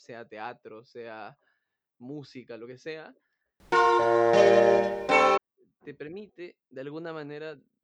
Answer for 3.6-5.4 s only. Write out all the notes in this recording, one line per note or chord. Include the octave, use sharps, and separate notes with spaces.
F4 A#4
A#2
G3
G2 C4 A4